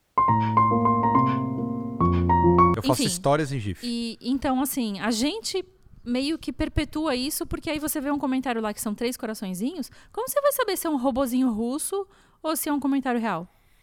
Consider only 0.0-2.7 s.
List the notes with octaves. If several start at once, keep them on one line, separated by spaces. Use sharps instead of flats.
C6
A2 A#5
C6
A#3
C6
A#5
C3 C6
A#3
F2 C#6
A#5
F3
C#6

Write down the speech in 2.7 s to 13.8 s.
Eu faço Enfim. histórias em GIF. E então, assim, a gente meio que perpetua isso, porque aí você vê um comentário lá que são três coraçõezinhos. Como você vai saber se é um robozinho russo ou se é um comentário real?